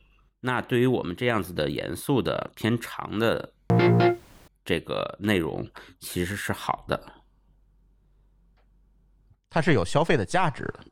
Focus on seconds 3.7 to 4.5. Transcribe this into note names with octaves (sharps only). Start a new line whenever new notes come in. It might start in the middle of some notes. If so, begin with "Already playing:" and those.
Already playing: A#2 F3
F4
F4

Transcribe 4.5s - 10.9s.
这个内容，其实是好的。它是有消费的价值的。